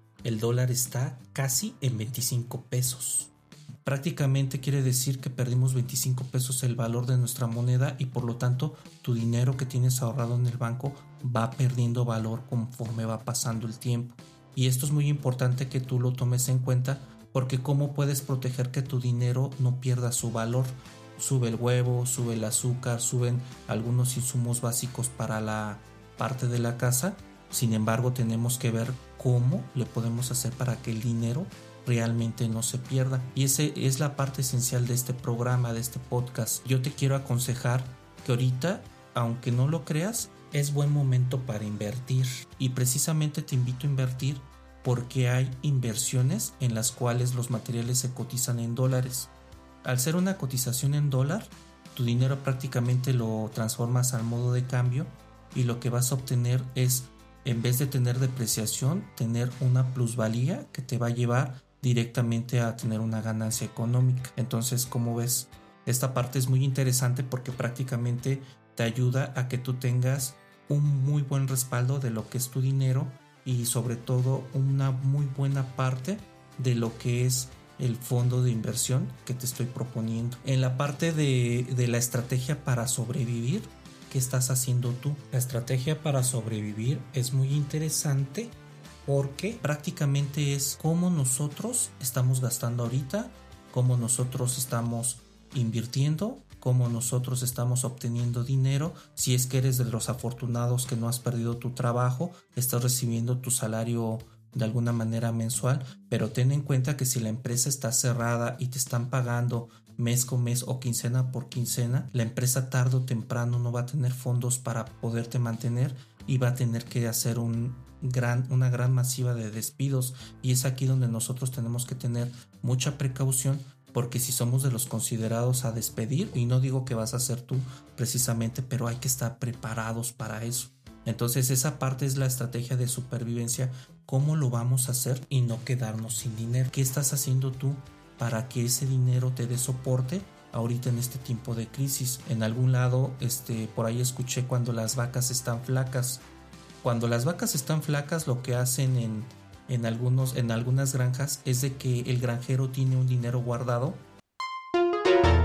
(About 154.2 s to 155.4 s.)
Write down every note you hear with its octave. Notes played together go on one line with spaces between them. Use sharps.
C6
F4
G#4
F4 F#4 A#4 B4 C#5
E2 A#2 A4 A#4 F6 A6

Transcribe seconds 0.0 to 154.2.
el dólar está casi en 25 pesos. Prácticamente quiere decir que perdimos 25 pesos el valor de nuestra moneda y por lo tanto tu dinero que tienes ahorrado en el banco va perdiendo valor conforme va pasando el tiempo. Y esto es muy importante que tú lo tomes en cuenta porque cómo puedes proteger que tu dinero no pierda su valor. Sube el huevo, sube el azúcar, suben algunos insumos básicos para la parte de la casa. Sin embargo, tenemos que ver cómo le podemos hacer para que el dinero realmente no se pierda. Y esa es la parte esencial de este programa, de este podcast. Yo te quiero aconsejar que ahorita, aunque no lo creas, es buen momento para invertir. Y precisamente te invito a invertir porque hay inversiones en las cuales los materiales se cotizan en dólares. Al ser una cotización en dólar, tu dinero prácticamente lo transformas al modo de cambio y lo que vas a obtener es, en vez de tener depreciación, tener una plusvalía que te va a llevar directamente a tener una ganancia económica. Entonces, como ves, esta parte es muy interesante porque prácticamente te ayuda a que tú tengas un muy buen respaldo de lo que es tu dinero y sobre todo una muy buena parte de lo que es el fondo de inversión que te estoy proponiendo. En la parte de, de, la estrategia para sobrevivir, ¿qué estás haciendo tú? La estrategia para sobrevivir es muy interesante porque prácticamente es cómo nosotros estamos gastando ahorita, cómo nosotros estamos invirtiendo, cómo nosotros estamos obteniendo dinero. Si es que eres de los afortunados que no has perdido tu trabajo, estás recibiendo tu salario de alguna manera mensual, pero ten en cuenta que si la empresa está cerrada y te están pagando mes con mes o quincena por quincena, la empresa tarde o temprano no va a tener fondos para poderte mantener y va a tener que hacer gran, una gran masiva de despidos y es aquí donde nosotros tenemos que tener mucha precaución porque si somos de los considerados a despedir, y no digo que vas a ser tú precisamente, pero hay que estar preparados para eso. Entonces esa parte es la estrategia de supervivencia, cómo lo vamos a hacer y no quedarnos sin dinero. ¿Qué estás haciendo tú para que ese dinero te dé soporte ahorita en este tiempo de crisis? En algún lado, este, por ahí escuché cuando las vacas están flacas. Cuando las vacas están flacas, lo que hacen en en, algunos, en algunas granjas es de que el granjero tiene un dinero guardado